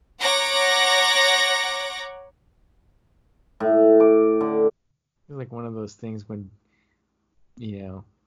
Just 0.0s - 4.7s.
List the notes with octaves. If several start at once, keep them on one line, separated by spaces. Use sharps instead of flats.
C#5 F#5 A#5 D6 A#6
A2
D6
D3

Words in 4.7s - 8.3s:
this like one of those things when you know